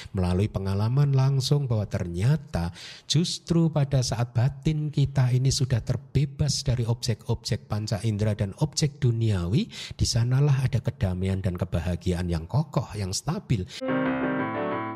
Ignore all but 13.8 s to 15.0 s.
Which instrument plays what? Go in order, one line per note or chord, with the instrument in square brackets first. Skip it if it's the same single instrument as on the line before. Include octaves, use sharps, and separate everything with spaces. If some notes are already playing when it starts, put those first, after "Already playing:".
Already playing: [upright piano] C4
[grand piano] C3 D#3 G3
C2
C3 D#3 G3
A2
F#3 A3 D4
A2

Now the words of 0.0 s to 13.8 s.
melalui pengalaman langsung bahwa ternyata justru pada saat batin kita ini sudah terbebas dari objek-objek panca indera dan objek duniawi di sanalah ada kedamaian dan kebahagiaan yang kokoh yang stabil